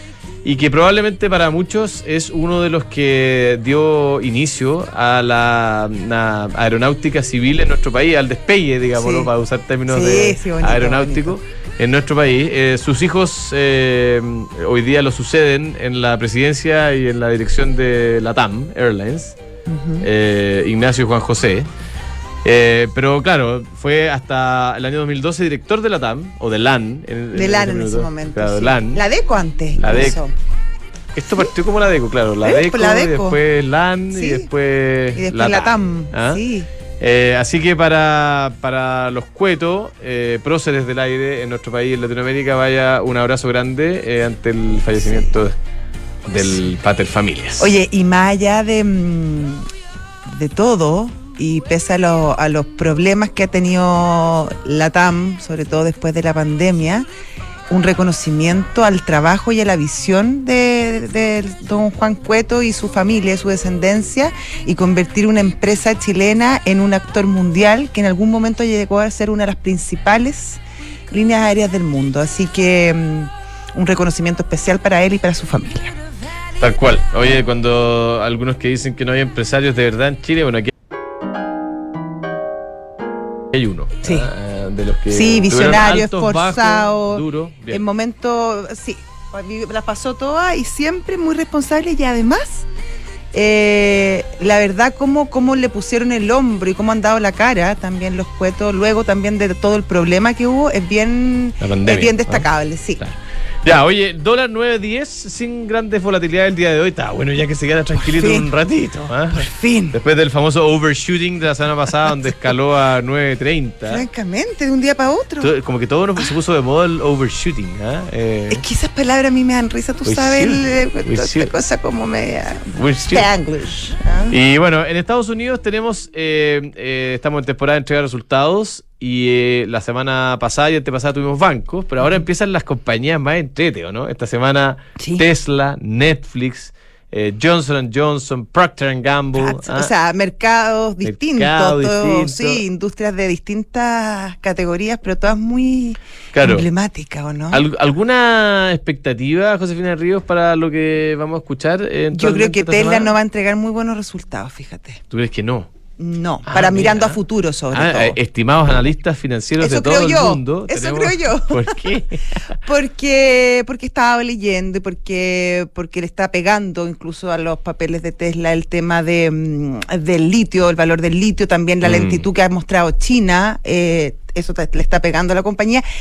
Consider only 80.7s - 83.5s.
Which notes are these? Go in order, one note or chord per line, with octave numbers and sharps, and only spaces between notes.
F4 G4 G#4 B4 C#5
G3 B3 D#4
F5 G5 G#5 D#6 F#6
E3 B5
G4 C#5 D#5 F#5 G5
G#3 A#3 B3 F4 G#4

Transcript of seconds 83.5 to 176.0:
hay uno. Sí. Ah, de los que Sí, visionario, esforzado. En momento, sí, las pasó todas y siempre muy responsable y además, eh, la verdad, cómo, cómo le pusieron el hombro y cómo han dado la cara también los cuetos, luego también de todo el problema que hubo, es bien, La es bien destacable, sí. Claro. Ya, oye, dólar 9.10 sin grandes volatilidades el día de hoy. Está bueno ya que se queda tranquilito fin. un ratito. ¿ah? Por fin. Después del famoso overshooting de la semana pasada, donde escaló a 9.30. Francamente, de un día para otro. Todo- Como que todo nos se puso de moda el overshooting. ¿ah? Eh, Es que esas palabras a mí me dan risa, tú sabes, esta cosa como media. Spanglish. ¿ah? Y bueno, en Estados Unidos tenemos, eh, eh, estamos en temporada de entrega de resultados y eh, la semana pasada y antepasada tuvimos bancos, pero ahora empiezan las compañías más entrete, ¿no? Esta semana Sí. Tesla, Netflix, eh, Johnson Johnson, Procter Gamble. Ah, ¿ah? O sea, mercados distintos, Mercado todo, distinto. sí, industrias de distintas categorías, pero todas muy Claro. emblemáticas, ¿o no? ¿Al- ¿Alguna expectativa, Josefina Ríos, para lo que vamos a escuchar? Yo creo que Tesla semana? no va a entregar muy buenos resultados, fíjate. ¿Tú crees que no? No, Ah, para mira. mirando a futuro sobre Ah, todo. eh, estimados analistas financieros Eso de todo creo el mundo. eso creo yo. ¿Por qué? Porque, porque estaba leyendo y porque, porque le está pegando incluso a los papeles de Tesla el tema de, mm, del litio, el valor del litio, también la Mm. lentitud que ha mostrado China, eh, eso te- le está pegando a la compañía.